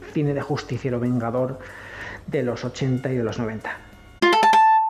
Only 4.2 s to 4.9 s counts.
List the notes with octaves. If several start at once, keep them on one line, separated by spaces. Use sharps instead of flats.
F4
A4
A5
A5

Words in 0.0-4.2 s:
cine de justiciero vengador de los 80 y de los 90.